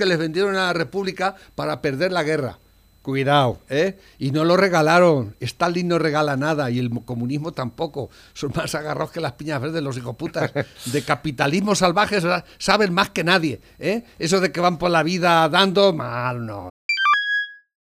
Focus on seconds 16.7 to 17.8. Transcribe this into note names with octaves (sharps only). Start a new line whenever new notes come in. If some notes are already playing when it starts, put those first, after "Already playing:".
D7
G6
D6
G#6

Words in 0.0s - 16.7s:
les vendieron a la República para perder la guerra. Cuidado, ¿eh? Y no lo regalaron. Stalin no regala nada y el mo- comunismo tampoco. Son más agarrados que las piñas verdes los hijoputas. De capitalismo salvaje saben más que nadie, ¿eh? Eso de que van por la vida dando, mal, no.